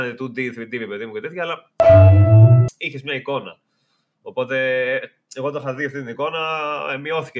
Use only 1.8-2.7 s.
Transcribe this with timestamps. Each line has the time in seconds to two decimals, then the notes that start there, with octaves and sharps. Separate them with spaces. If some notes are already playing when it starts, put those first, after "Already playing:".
Already playing: E5
1.89 G2
2.07 G#2
2.24 A2
2.42 B2